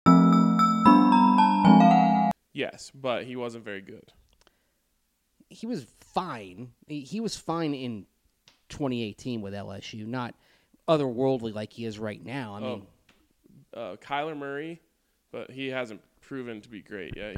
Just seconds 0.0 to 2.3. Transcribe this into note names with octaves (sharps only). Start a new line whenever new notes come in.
F3 A3 C4 E6
E6
E6
G3 B3 D4 B5
A#5
A5
F3 G#3 C4 G#5
F5
F#5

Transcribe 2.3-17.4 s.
Yes, but he wasn't very good. he was fine. He, he was fine in 2018 with LSU, not otherworldly like he is right now. I mean, uh, Kyler Murray, but he hasn't proven to be great yet.